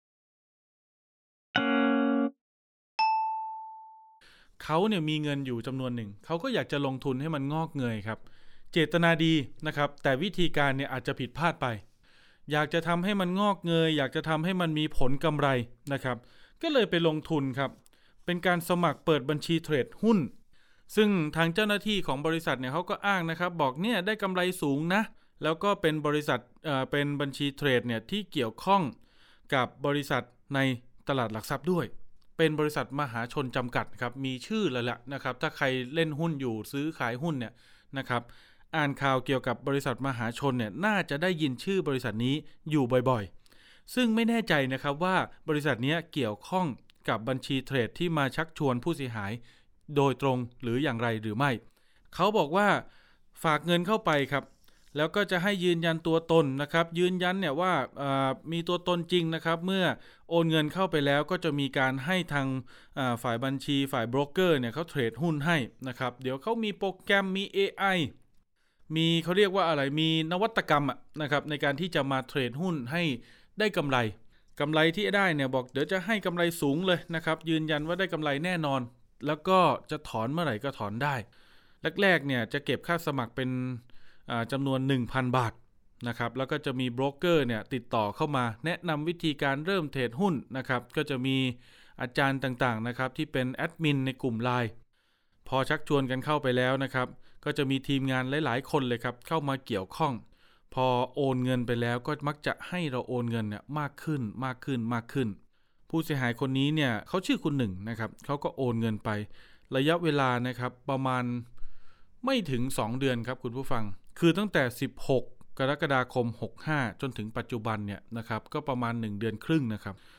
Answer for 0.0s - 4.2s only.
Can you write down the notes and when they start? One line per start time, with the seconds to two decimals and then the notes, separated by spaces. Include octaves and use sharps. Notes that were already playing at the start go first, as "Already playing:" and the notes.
1.56 A#3 C#4 F#5
2.99 A5